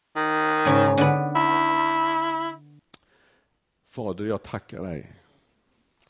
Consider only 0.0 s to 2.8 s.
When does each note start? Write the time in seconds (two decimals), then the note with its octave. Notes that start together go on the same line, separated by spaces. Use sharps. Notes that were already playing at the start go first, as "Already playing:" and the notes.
0.16 D#3
0.65 G#2 C#3 G#3
0.98 D3 B3
1.36 E4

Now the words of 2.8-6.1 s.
Fader, jag tackar dig